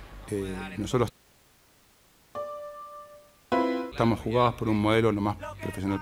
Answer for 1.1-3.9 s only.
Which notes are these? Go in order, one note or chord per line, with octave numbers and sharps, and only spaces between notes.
D5
C4 E4 F4 B4